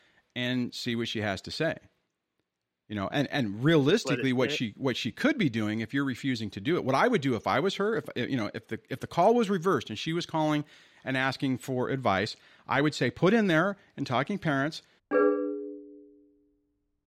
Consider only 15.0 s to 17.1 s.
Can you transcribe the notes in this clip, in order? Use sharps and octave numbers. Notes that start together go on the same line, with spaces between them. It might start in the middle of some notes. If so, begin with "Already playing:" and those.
D4 G#4 B4